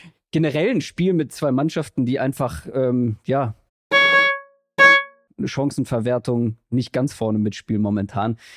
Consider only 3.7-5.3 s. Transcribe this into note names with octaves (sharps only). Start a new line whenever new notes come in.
C#5
C#5